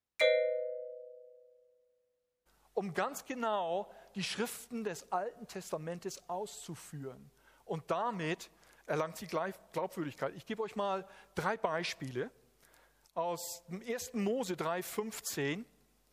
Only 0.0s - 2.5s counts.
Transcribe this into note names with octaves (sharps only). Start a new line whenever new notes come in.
B4 C5 D#5 C7 D7